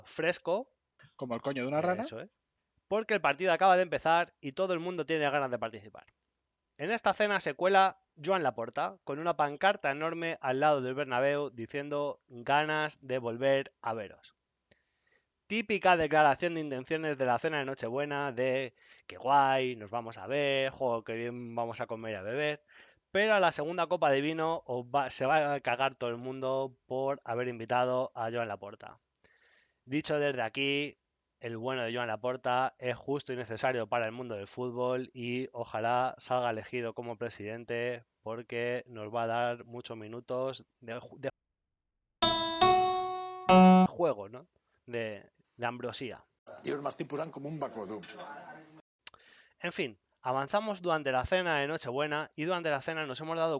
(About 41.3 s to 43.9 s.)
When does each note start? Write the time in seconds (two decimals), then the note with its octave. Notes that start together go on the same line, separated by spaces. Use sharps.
42.23 E4
42.62 F#4
43.49 F#3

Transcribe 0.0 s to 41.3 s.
fresco, Como el coño de una rana. porque el partido acaba de empezar y todo el mundo tiene ganas de participar. En esta cena se cuela Joan Laporta con una pancarta enorme al lado del Bernabéu diciendo ganas de volver a veros. Típica declaración de intenciones de la cena de Nochebuena de que guay, nos vamos a ver, juego que bien vamos a comer y a beber. Pero a la segunda copa de vino os va- se va a cagar todo el mundo por haber invitado a Joan Laporta. Dicho desde aquí, el bueno de Joan Laporta es justo y necesario para el mundo del fútbol y ojalá salga elegido como presidente porque nos va a dar muchos minutos de, ju- de